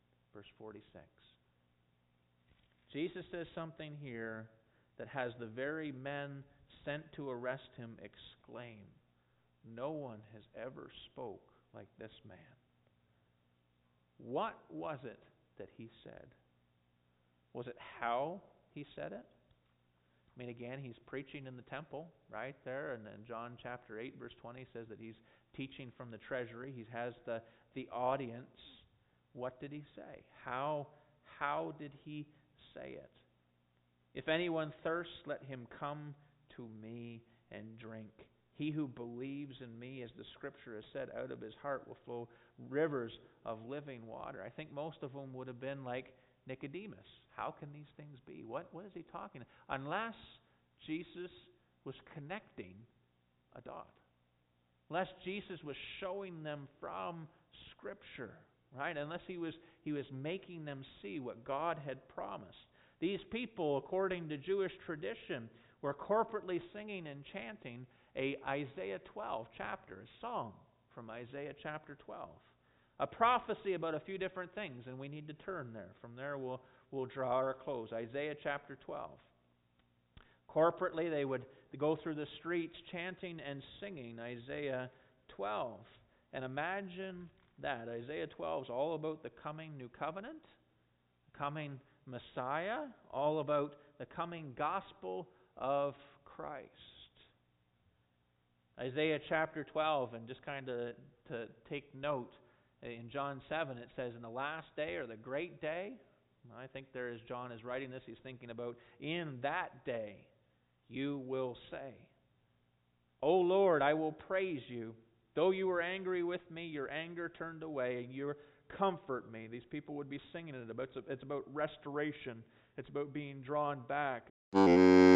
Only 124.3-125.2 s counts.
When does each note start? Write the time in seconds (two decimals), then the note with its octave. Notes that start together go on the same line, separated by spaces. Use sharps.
124.55 G2
124.67 F2
124.76 F#2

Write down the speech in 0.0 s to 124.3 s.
Verse 46. Jesus says something here that has the very men sent to arrest him exclaim, No one has ever spoke like this man. What was it that he said? Was it how he said it? I mean, again, he's preaching in the temple right there. And in John chapter 8, verse 20 says that he's teaching from the treasury. He has the, the audience. What did he say? How, how did he say it? If anyone thirsts, let him come to me and drink. He who believes in me, as the scripture has said, out of his heart will flow rivers of living water. I think most of them would have been like, Nicodemus. How can these things be? What, what is he talking? Unless Jesus was connecting a dot. Unless Jesus was showing them from Scripture, right? Unless he was, he was making them see what God had promised. These people, according to Jewish tradition, were corporately singing and chanting a Isaiah 12 chapter, a song from Isaiah chapter 12 a prophecy about a few different things, and we need to turn there. From there, we'll, we'll draw our close. Isaiah chapter 12. Corporately, they would go through the streets chanting and singing Isaiah 12. And imagine that. Isaiah 12 is all about the coming new covenant, coming Messiah, all about the coming gospel of Christ. Isaiah chapter 12, and just kind of to take note, in John 7, it says, In the last day or the great day, I think there is John is writing this, he's thinking about, In that day you will say, O Lord, I will praise you. Though you were angry with me, your anger turned away, and you comfort me. These people would be singing it about. It's about restoration. It's about being drawn back.